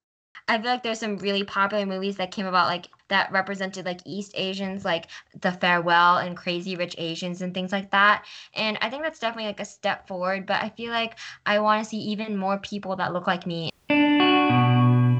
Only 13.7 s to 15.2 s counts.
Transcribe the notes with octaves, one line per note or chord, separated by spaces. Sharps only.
D4
F#4
B2